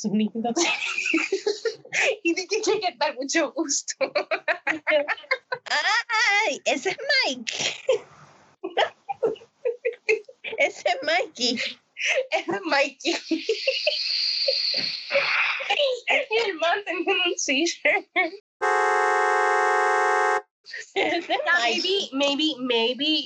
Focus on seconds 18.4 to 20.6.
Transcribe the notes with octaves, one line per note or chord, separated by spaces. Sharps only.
F#4 G#4 A4 C5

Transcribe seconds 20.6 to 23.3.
Ese Now, maybe, maybe, maybe